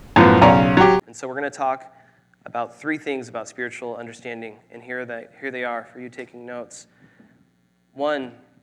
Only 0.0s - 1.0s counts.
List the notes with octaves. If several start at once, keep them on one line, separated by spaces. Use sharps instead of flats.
F#2 A2 F3 B3
B1 C#3 C#4 D5 A#5
F#3 G4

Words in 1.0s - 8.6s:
And so we're going to talk about three things about spiritual understanding, and here they, here they are for you taking notes. One,